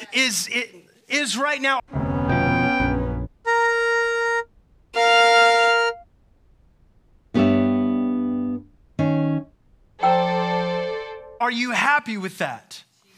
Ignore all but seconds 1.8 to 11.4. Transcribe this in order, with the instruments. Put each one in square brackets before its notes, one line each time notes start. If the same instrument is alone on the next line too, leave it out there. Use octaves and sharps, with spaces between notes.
[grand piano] F1 D2 [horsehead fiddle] B3 C#4
[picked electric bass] B2 F3 [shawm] G5
[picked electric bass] A#1 [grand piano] F#2 B4
[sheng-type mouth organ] A#4 A#5
[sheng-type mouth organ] A#4 F6 [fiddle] F5
[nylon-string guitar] G2 B3 G4 C#5 D5 E5
D#3 C#4
[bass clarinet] F3 [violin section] A4 C5 D5 [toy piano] G5 A#5 E6